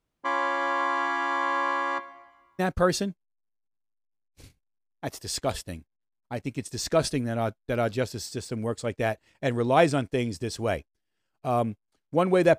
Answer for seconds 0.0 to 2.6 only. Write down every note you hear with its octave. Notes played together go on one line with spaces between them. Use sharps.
C#4 F4 C#5 B5 C6 D6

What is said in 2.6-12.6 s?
that person? That's disgusting. I think it's disgusting that our that our justice system works like that and relies on things this way. Um, one way that